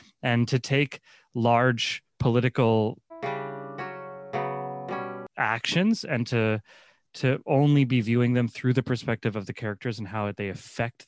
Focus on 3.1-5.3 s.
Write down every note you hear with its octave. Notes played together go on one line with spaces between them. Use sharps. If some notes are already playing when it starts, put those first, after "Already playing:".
Already playing: E4
C#3 G3 D4 G4
F#3 C#4 F#4
C#3 F#3 B3
B2 G3 C#4